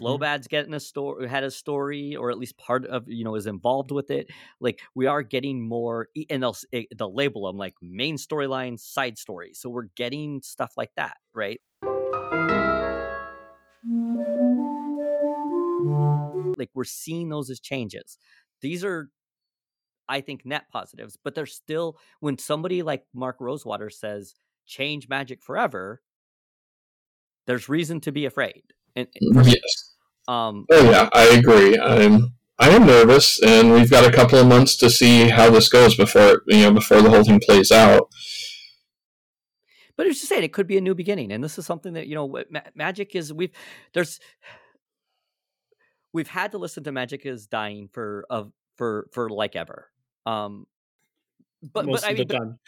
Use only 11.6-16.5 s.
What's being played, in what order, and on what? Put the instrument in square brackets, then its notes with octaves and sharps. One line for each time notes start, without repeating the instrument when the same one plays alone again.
[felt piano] G4 C5
F5 D#6
[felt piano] E3 E4 A#4 [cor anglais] F5
[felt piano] C2 G#3 [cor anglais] A#4 [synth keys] E5
[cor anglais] C#5
[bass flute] A#3
D5
B3
D4
D5
D4
F4
D3
F#4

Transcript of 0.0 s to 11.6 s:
Slobad's getting a story, had a story, or at least part of you know is involved with it. Like we are getting more, and they'll eh, they'll label them like main storyline, side story. So we're getting stuff like that, right?